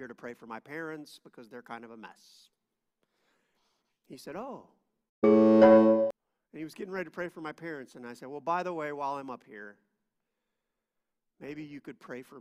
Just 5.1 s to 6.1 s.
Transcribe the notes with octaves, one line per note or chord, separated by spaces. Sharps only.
A2 G#4
C#5 F#5 B5